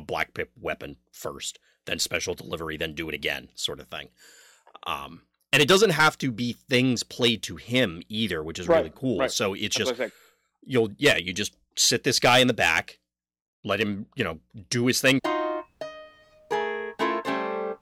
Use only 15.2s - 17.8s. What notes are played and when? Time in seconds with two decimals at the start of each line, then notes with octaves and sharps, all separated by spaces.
15.24 D#4 F4 F#4 D#5
15.81 D#5
16.51 A3 G#4 A#4
16.99 A3 C#4 E4 F4 A4 A#4
17.25 G3 A3 C#4 A4 C5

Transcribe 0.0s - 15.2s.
black pip weapon first, then special delivery, then do it again, sort of thing. Um, and it doesn't have to be things played to him either, which is Right, really cool. right. So it's That's just what I said. you'll yeah, you just sit this guy in the back, let him you know do his thing